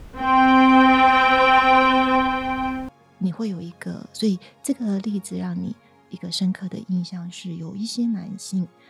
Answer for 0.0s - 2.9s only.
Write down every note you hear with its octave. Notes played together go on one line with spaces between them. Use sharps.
C4 G5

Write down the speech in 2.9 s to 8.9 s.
你会有一个，所以这个例子让你一个深刻的印象是，有一些男性，